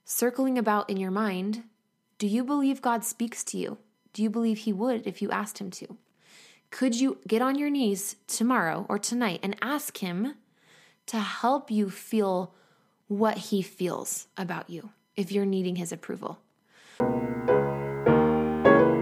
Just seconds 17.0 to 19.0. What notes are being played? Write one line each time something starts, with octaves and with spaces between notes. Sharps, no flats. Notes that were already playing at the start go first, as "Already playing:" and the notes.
Already playing: C#2 B2 A#3 B4
C#2 C#3 G#3 B4
D#2 D#3 A#3 A#4
C#2 C#3 E3 A#3 C#4 C#5
B4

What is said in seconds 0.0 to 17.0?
circling about in your mind, do you believe God speaks to you? Do you believe He would if you asked Him to? Could you get on your knees tomorrow or tonight and ask Him to help you feel what He feels about you if you're needing His approval?